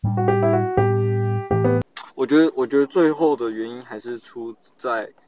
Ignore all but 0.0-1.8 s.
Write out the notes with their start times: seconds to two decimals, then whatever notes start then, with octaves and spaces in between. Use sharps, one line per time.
0.03 A2 G3 B3 D4
0.17 F#4
0.28 G4
0.43 E4
0.53 F#4
0.77 A2 G3 B3 D4 G4
1.51 A2 E3 A3 G4
1.64 B3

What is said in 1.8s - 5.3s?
我觉得，我觉得最后的原因还是出在。